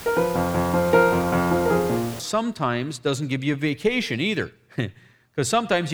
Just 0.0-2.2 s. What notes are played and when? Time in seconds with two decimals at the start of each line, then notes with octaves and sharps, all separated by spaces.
0.06 A#4
0.17 F3 B4
0.35 F2
0.54 F2
0.74 F3
0.93 F3 A#4
1.12 F2
1.32 F2
1.51 F3
1.65 A#4
1.70 F3 G#4
1.89 A#2